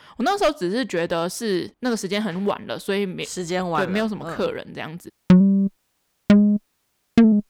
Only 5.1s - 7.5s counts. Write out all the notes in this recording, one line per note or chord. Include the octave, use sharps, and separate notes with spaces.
F#3
G3
G#3
A#3
A3
G#3